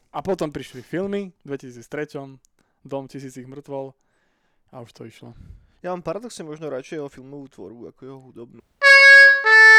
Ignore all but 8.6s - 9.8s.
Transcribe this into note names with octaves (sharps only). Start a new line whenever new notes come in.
C#5
A4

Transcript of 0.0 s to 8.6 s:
A potom prišli filmy v 2003. Dom tisícich mŕtvol. A už to išlo. Ja mám paradoxne možno radšej jeho filmovú tvorbu, ako jeho hudobnú.